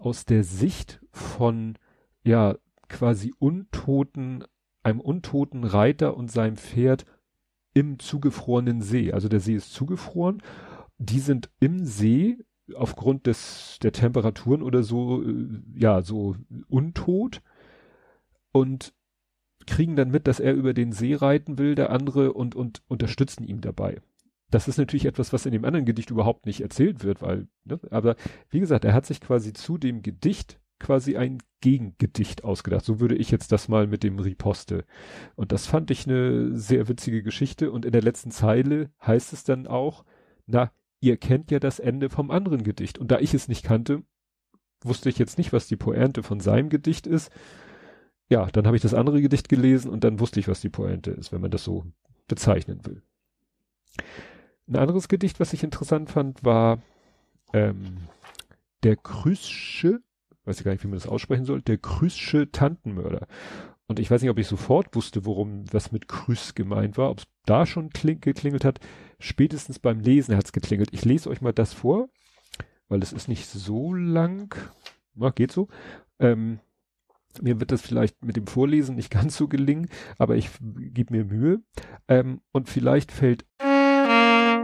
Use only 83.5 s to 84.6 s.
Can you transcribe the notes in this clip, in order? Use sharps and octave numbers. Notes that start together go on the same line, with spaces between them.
C#4
A#3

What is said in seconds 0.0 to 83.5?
aus der Sicht von, ja, quasi untoten, einem untoten Reiter und seinem Pferd im zugefrorenen See. Also der See ist zugefroren. Die sind im See aufgrund des, der Temperaturen oder so, äh, ja, so untot und kriegen dann mit, dass er über den See reiten will, der andere und, und unterstützen ihm dabei das ist natürlich etwas, was in dem anderen Gedicht überhaupt nicht erzählt wird, weil, ne, aber wie gesagt, er hat sich quasi zu dem Gedicht quasi ein Gegengedicht ausgedacht. So würde ich jetzt das mal mit dem Riposte. Und das fand ich eine sehr witzige Geschichte. Und in der letzten Zeile heißt es dann auch, na, ihr kennt ja das Ende vom anderen Gedicht. Und da ich es nicht kannte, wusste ich jetzt nicht, was die Pointe von seinem Gedicht ist. Ja, dann habe ich das andere Gedicht gelesen und dann wusste ich, was die Pointe ist, wenn man das so bezeichnen will. Ein anderes Gedicht, was ich interessant fand, war ähm, der Krüsche, weiß ich gar nicht, wie man das aussprechen soll, der Krüsche Tantenmörder. Und ich weiß nicht, ob ich sofort wusste, worum was mit Krüß gemeint war, ob es da schon geklingelt hat. Spätestens beim Lesen hat es geklingelt. Ich lese euch mal das vor, weil es ist nicht so lang. Na, geht so. Ähm, mir wird das vielleicht mit dem Vorlesen nicht ganz so gelingen, aber ich gebe mir Mühe. Ähm, und vielleicht fällt